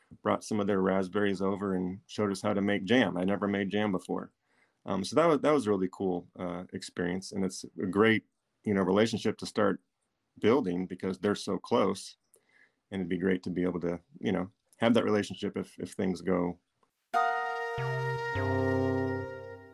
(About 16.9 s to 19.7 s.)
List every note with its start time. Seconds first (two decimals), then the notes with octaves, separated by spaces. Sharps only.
17.14 A#4 F5 F#5 D#6
17.78 C3
18.35 G2 C3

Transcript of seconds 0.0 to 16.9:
brought some of their raspberries over and showed us how to make jam. I never made jam before, um, so that was that was a really cool uh, experience, and it's a great you know relationship to start building because they're so close, and it'd be great to be able to you know have that relationship if if things go